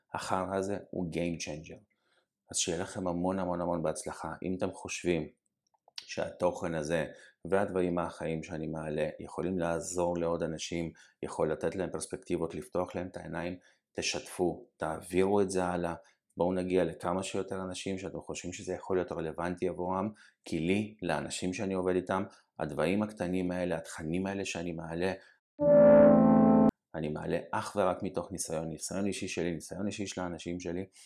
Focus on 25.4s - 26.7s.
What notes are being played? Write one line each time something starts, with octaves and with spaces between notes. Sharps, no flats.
E2 D3 A3 C4 D4